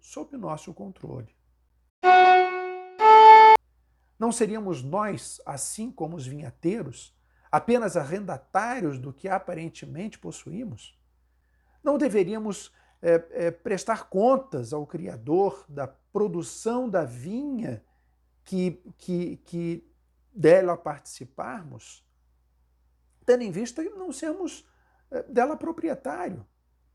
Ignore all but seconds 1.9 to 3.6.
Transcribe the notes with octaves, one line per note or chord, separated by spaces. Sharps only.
F#4
A4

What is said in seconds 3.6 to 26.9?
Não seríamos nós, assim como os vinhateiros, apenas arrendatários do que aparentemente possuímos? Não deveríamos é, é, prestar contas ao Criador da produção da vinha que, que, que dela participarmos, tendo em vista que não sermos eh, dela proprietário.